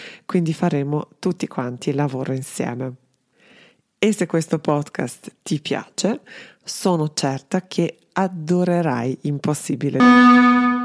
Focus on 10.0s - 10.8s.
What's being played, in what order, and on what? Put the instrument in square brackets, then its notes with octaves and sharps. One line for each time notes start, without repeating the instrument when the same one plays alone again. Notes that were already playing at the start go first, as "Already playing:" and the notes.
Already playing: [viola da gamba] B3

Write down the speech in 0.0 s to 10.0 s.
quindi faremo tutti quanti il lavoro insieme. E se questo podcast ti piace, sono certa che adorerai Impossibile